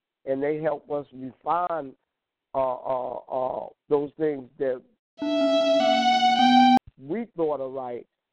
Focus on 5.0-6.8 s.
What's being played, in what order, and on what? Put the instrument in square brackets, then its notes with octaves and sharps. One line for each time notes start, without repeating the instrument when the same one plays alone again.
[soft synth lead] D4 [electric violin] E5
[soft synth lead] C#4
C#4
[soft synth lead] A#3 [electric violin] F#5
[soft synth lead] B3 [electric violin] G5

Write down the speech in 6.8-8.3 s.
we thought are right